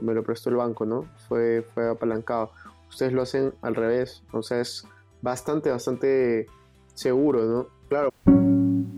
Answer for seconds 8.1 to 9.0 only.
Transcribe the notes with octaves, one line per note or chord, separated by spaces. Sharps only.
A2 F#3 C#4